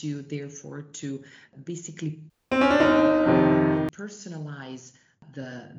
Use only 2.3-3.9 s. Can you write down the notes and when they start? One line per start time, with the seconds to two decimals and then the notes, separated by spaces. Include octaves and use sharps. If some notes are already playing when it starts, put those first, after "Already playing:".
2.52 C4
2.61 C#4
2.71 D4
2.80 G1 D#4
3.26 F2 C3 D#3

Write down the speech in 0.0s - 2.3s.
you therefore to basically